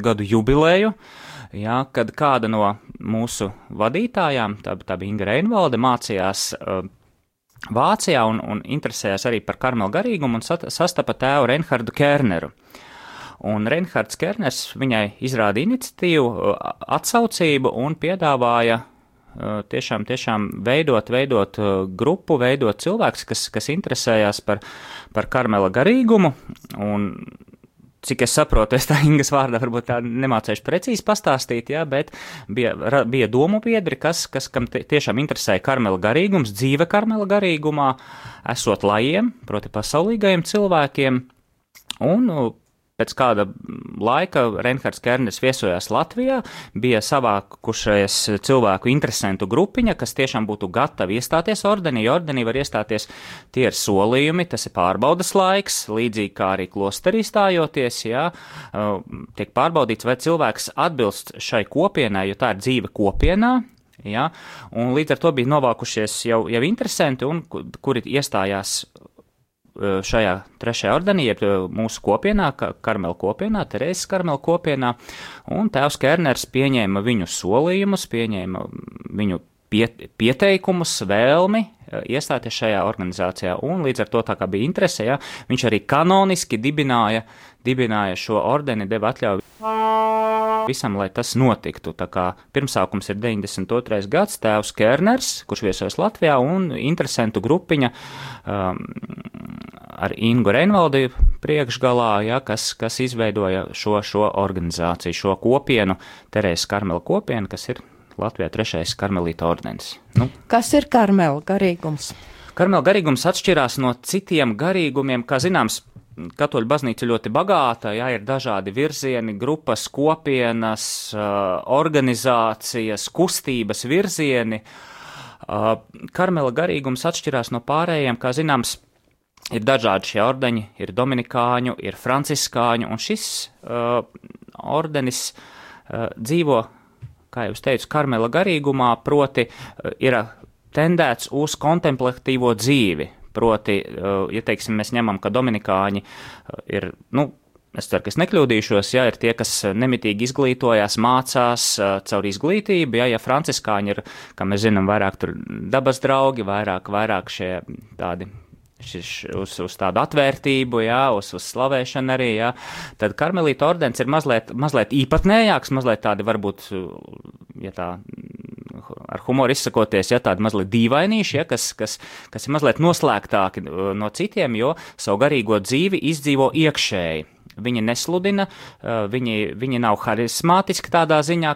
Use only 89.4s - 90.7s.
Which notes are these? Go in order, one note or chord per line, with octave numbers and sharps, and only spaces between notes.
A3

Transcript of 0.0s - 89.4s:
gadu jubilēju, jā, kad kāda no mūsu vadītājām, tā, tā bija Inga Reinvalde, mācījās Vācijā un, un interesējās arī par karmelu garīgumu un sastapa tēvu Reinhardu Kerneru. Un Reinhards Kerners viņai izrāda iniciatīvu, atsaucību un piedāvāja tiešām, tiešām veidot, veidot grupu, veidot cilvēkus, kas, kas interesējās par, par karmela garīgumu. Un cik es saprotu, es tā Ingas vārdā varbūt tā nemācēšu precīzi pastāstīt, jā, bet bija, bija domu biedri, kas, kas kam tiešām interesēja karmela garīgums, dzīve karmela garīgumā, esot lajiem, proti pasaulīgajiem cilvēkiem, un Pēc kāda laika Reinhards Kerners viesojās Latvijā, bija savākušies cilvēku interesantu grupiņa, kas tiešām būtu gatavi iestāties ordenī. Ordenī var iestāties tie ir solījumi, tas ir pārbaudas laiks, līdzīgi kā arī klosterī stājoties, jā, tiek pārbaudīts, vai cilvēks atbilst šai kopienai, jo tā ir dzīve kopienā, Ja? Un līdz ar to bija novākušies jau, jau interesanti, un kuri iestājās šajā trešajā ordenī, jeb eh, mūsu kopienā, Karmela kopienā, Terēzes Karmela kopienā, un tēvs Kerners pieņēma viņu solījumus, pieņēma viņu pieteikumus, vēlmi eh, iestāties šajā organizācijā, un līdz ar to tā kā bija interese, ja, viņš arī kanoniski dibināja dibināja šo ordeni, deva atļauju